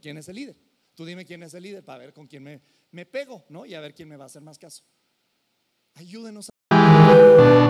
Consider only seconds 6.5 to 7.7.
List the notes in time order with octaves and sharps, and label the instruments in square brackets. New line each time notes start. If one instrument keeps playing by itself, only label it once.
[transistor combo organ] E3 G#3 G4
[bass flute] D#3
B4
[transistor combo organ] B2 D4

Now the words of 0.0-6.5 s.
¿quién es el líder? Tú dime quién es el líder para ver con quién me, me pego, ¿no? Y a ver quién me va a hacer más caso. Ayúdenos